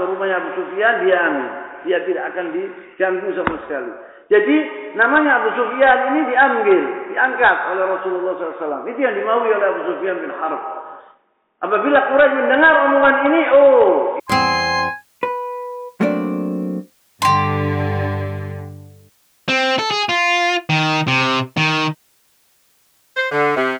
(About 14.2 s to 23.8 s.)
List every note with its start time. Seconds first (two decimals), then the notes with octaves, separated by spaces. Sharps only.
14.29 E2 C4 G#5 C6
15.23 B4
16.01 F#3 A3 A#3 C4 D4 D5
17.22 G2 D3 G4 C6
19.49 C4
19.79 A4
19.91 G#4
20.09 F4
20.70 D#3
21.08 C3
21.57 D#3
23.16 C5
23.32 D3
23.56 C3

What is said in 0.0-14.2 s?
rumahnya Abu Sufyan, dia amin. Dia tidak akan diganggu sama sekali. Jadi namanya Abu Sufyan ini diambil, diangkat oleh Rasulullah SAW. Itu yang dimaui oleh Abu Sufyan bin Harb. Apabila Quraisy mendengar omongan ini, oh